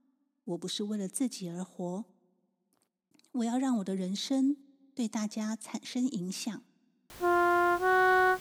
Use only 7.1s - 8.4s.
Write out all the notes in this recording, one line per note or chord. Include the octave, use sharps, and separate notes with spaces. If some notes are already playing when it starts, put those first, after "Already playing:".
F4
F#4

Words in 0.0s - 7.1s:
我不是为了自己而活。我要让我的人生对大家产生影响，